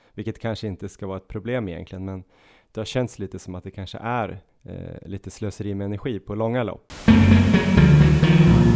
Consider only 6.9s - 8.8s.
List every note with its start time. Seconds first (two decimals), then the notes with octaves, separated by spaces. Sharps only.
7.08 F#1 F#2 C#3 A3 B3
7.31 G#3 A#3
7.53 F#3 G#3
7.77 D2 D3 F3 G3
8.00 E3 F#3
8.23 D#3 F3
8.47 C2 A#2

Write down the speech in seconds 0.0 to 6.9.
vilket kanske inte ska vara ett problem egentligen, men det har känts lite som att det kanske är eh, lite slöseri med energi på långa lopp.